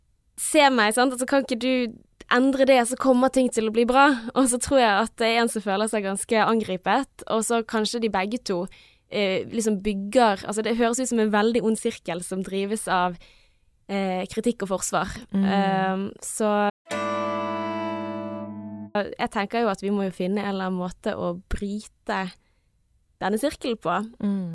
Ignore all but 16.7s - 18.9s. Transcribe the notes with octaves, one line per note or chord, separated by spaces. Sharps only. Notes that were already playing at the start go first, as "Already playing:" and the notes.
G#2 A3 B3 D4 E4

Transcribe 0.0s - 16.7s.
se meg, sant? Altså kan ikke du endre det, så kommer ting til å bli bra. Og så tror jeg at det er en som føler seg ganske angripet, og så kanskje de begge to eh, liksom bygger Altså det høres ut som en veldig ond sirkel som drives av eh, kritikk og forsvar. Mm. Um, så